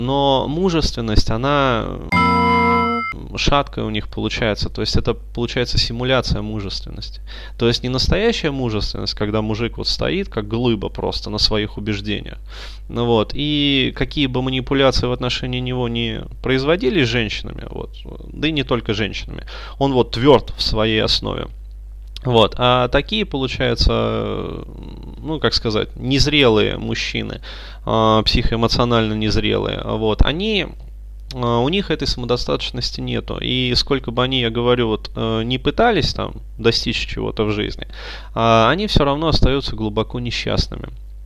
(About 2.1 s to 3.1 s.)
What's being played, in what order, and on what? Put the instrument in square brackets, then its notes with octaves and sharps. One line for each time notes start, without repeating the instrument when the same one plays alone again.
[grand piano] F2 [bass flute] A#3 [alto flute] B5 [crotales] E6 C7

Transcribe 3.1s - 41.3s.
шаткая у них получается, то есть это получается симуляция мужественности. То есть не настоящая мужественность, когда мужик вот стоит как глыба просто на своих убеждениях. Вот. И какие бы манипуляции в отношении него не производили, или женщинами, вот, да и не только женщинами. Он вот тверд в своей основе. Вот, а такие, получается, ну, как сказать, незрелые мужчины, э, психоэмоционально незрелые, вот, они у них этой самодостаточности нету. И сколько бы они, я говорю, вот э, не пытались там достичь чего-то в жизни, а они все равно остаются глубоко несчастными.